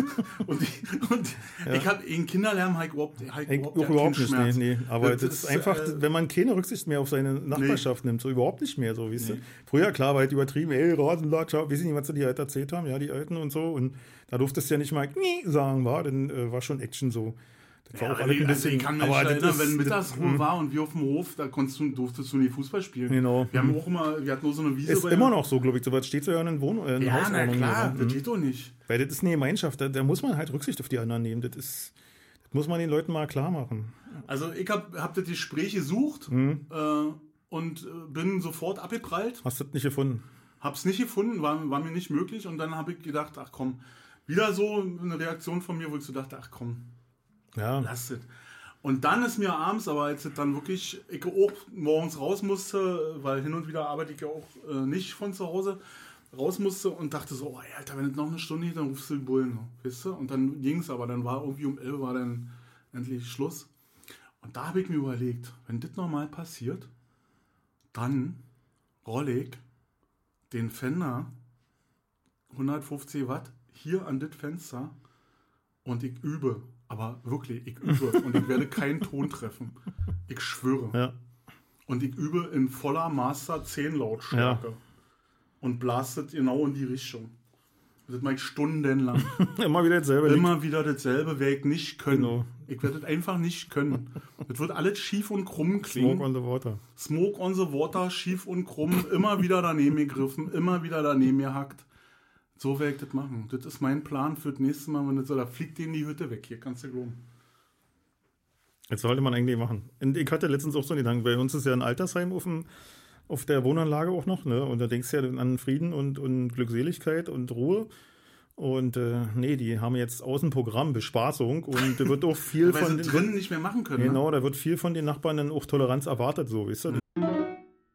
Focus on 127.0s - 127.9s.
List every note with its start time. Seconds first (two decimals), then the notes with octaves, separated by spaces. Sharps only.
127.16 F3
127.22 E4
127.27 F#3
127.33 D#4
127.39 F#4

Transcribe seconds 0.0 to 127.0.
Und, ich, und ich habe in Kinderlärm halt überhaupt, halt überhaupt, ja, überhaupt nicht, nee, nee. Aber das, ist einfach, äh, wenn man keine Rücksicht mehr auf seine Nachbarschaft nimmt, so überhaupt nicht mehr, so, weißt du. Früher, klar, war halt übertrieben, ey, Rasenlatscher, weiß ich nicht, was sie die halt erzählt haben, ja, die Alten und so. Und da durftest du ja nicht mal nie sagen, war, dann äh, war schon Action so. Das war Ja, auch alles ein also bisschen, ich kann mich aber erinnern, wenn das- Mittagsruhe war und wir auf dem Hof, da konntest du, durftest du nicht Fußball spielen. Genau. Wir haben auch immer, wir hatten nur so eine Wiese. Ist immer noch so, glaube ich, so was steht so ja in den Wohnung, äh, in Ja, na klar, ja. das geht doch nicht. Weil das ist eine Gemeinschaft, da, da muss man halt Rücksicht auf die anderen nehmen. Das ist, das muss man den Leuten mal klar machen. Also ich habe hab das Gespräch gesucht Mhm. äh, und äh, bin sofort abgeprallt. Hast du das nicht gefunden? Hab's nicht gefunden, war, war mir nicht möglich. Und dann habe ich gedacht, ach komm, wieder so eine Reaktion von mir, wo ich so dachte, ach komm, Ja, lass es. Und dann ist mir abends, aber als es dann wirklich, ich auch morgens raus musste, weil hin und wieder arbeite ich ja auch äh, nicht von zu Hause, raus musste und dachte so, oh, Alter, wenn es noch eine Stunde geht, dann rufst du den Bullen, weißt du? Und dann ging's aber, dann war irgendwie um 11 war dann endlich Schluss. Und da habe ich mir überlegt, wenn das nochmal passiert, dann rolle ich den Fender 150 Watt hier an das Fenster und ich übe. Aber wirklich, ich übe und ich werde keinen Ton treffen. Ich schwöre. ja. Und ich übe in voller Master 10 Lautstärke. Und blastet genau in die Richtung. Das mache ich stundenlang. Immer wieder dasselbe. Immer wieder dasselbe werde ich nicht können. Genau. Ich werde das einfach nicht können. Das wird alles schief und krumm klingen. Smoke on the water. Smoke on the Water, schief und krumm, immer wieder daneben gegriffen, immer wieder daneben gehackt. So werde ich das machen. Das ist mein Plan für das nächste Mal, wenn das so, da fliegt denen die Hütte weg. Hier kannst du glauben. Jetzt sollte man eigentlich machen. Und ich hatte letztens auch so einen Gedanken, bei uns ist ja ein Altersheim auf, dem, auf der Wohnanlage auch noch, ne? Und da denkst du ja an Frieden und, und Glückseligkeit und Ruhe. Und äh, nee, die haben jetzt Außenprogramm, Bespaßung und da wird auch viel Weil von sie den, drinnen nicht mehr machen können. Genau, da wird viel von den Nachbarn dann auch Toleranz erwartet, so, weißt du?